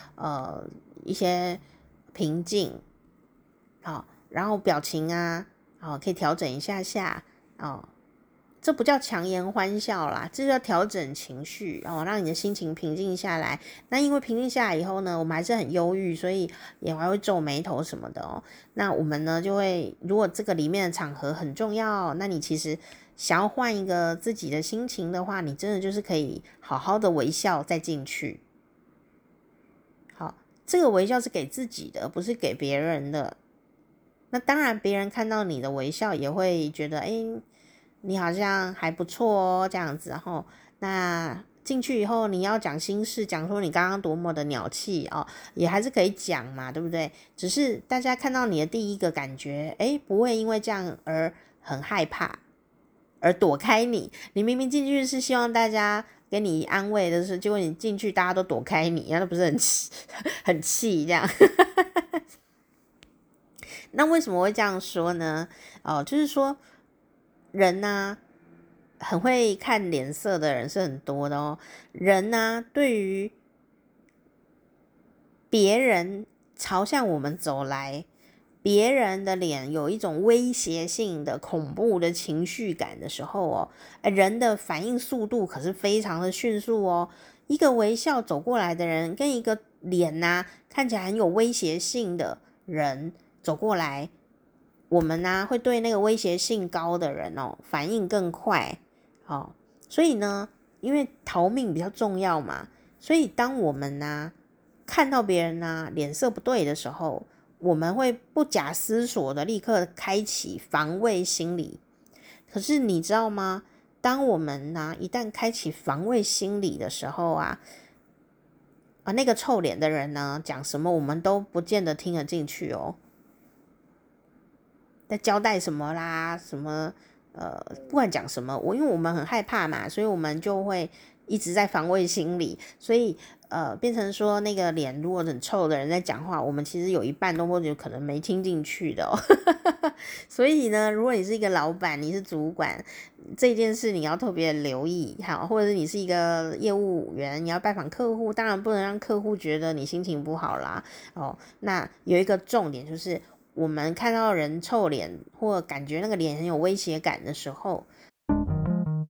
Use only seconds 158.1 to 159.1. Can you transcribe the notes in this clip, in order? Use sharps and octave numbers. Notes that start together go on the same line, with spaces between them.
D1 G2 G#3 D4
F1 F#2 D3 D#3
F3 G#3
D#3